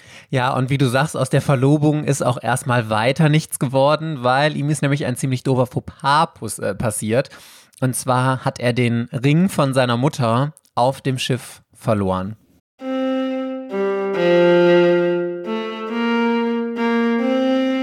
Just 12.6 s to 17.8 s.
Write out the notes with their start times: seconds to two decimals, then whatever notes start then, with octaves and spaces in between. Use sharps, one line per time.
12.83 C4
13.71 G3
14.15 F3
15.46 A3
15.90 A#3
16.77 A#3
17.21 C4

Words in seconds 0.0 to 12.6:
Ja, und wie du sagst, aus der Verlobung ist auch erstmal weiter nichts geworden, weil ihm ist nämlich ein ziemlich doofer Fauxpas äh, passiert. Und zwar hat er den Ring von seiner Mutter auf dem Schiff verloren.